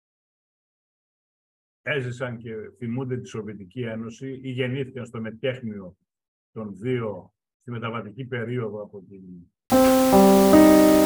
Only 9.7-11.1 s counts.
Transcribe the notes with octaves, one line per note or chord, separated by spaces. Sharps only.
C4
G3
D#4